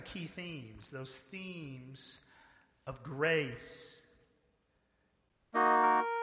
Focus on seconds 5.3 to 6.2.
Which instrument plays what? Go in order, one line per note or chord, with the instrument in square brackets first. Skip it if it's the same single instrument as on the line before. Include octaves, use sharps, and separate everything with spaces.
[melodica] A#3 D#4 F#4 D#5
A#4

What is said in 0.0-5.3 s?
key themes, those themes of grace